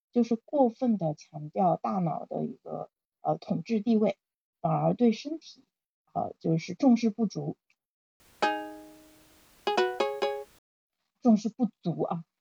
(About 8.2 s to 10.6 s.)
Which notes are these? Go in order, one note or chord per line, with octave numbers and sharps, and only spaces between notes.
D#4 G#4
G#4
F#4 B4
G#4 C#5
G#4 C#5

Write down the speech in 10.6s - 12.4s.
重视不足啊。